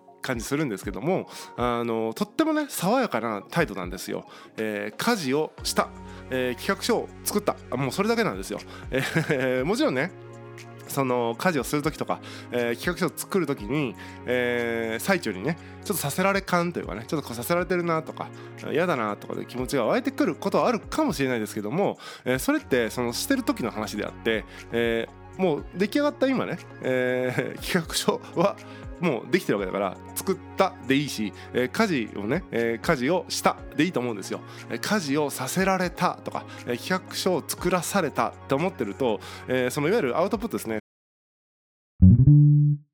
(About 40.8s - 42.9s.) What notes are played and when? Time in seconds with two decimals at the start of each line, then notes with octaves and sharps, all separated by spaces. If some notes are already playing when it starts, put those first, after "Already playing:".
42.02 F#2
42.10 A#2
42.18 C3
42.27 D3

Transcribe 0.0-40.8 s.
感じするんですけどもあのとってもね爽やかな態度なんですよ、えー、家事をした、えー、企画書を作った。もうそれだけなんですよ、えー、 もちろんねその家事をする時とか、えー、企画書を作る時に、えー、最中にねちょっとさせられ感というかねちょっとこうさせられてるなとか嫌だなとかで気持ちが湧いてくることはあるかもしれないですけども、えー、それってそのしてる時の話であって、えー、もう出来上がった今ね、えー、企画書はもうできてるわけだから作ったでいいし、えー、家事をね、えー、家事をしたでいいと思うんですよ、えー、家事をさせられたとか、えー、企画書を作らされたって思ってると、えー、そのいわゆるアウトプットですね。